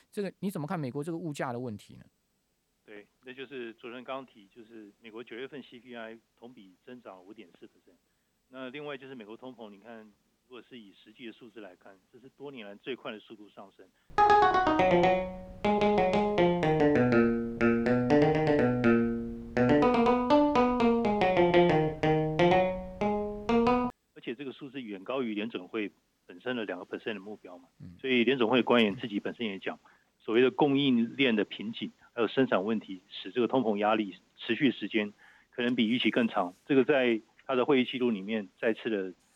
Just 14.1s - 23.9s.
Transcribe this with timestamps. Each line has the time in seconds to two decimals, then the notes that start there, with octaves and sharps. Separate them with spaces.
14.18 G#4
14.30 G#4
14.42 F#4
14.54 F#4
14.67 D#4
14.79 F#3
14.91 F3
15.03 F#3
15.65 G#3
15.81 G#3
15.98 F#3
16.13 G#3
16.38 F3
16.63 D#3
16.80 D3
16.95 B2
17.12 A#2
17.61 A#2
17.86 B2
18.10 D3
18.22 D#3
18.35 D#3
18.47 D3
18.59 B2
18.84 A#2
19.57 B2
19.69 D3
19.82 B3
19.94 A#3
20.06 B3
20.30 D4
20.55 B3
20.80 A#3
21.05 G#3
21.21 F#3
21.37 F3
21.54 F3
21.69 D#3
22.03 D#3
22.39 F3
22.51 F#3
23.01 G#3
23.49 A#3
23.67 B3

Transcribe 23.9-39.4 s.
而且这个数字远高于联准会 本身的两个 percent 的目标嘛。嗯。所以联准会官员自己本身也讲，所谓的供应链的瓶颈还有生产问题，使这个通膨压力。持续时间可能比预期更长，这个在他的会议记录里面再次的